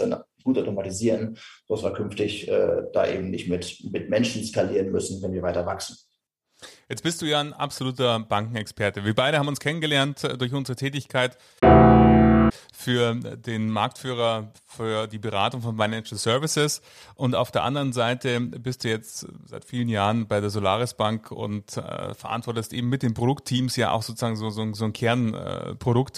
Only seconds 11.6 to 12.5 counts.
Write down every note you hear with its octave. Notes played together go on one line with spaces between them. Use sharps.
D2 C3 E3 A3 E4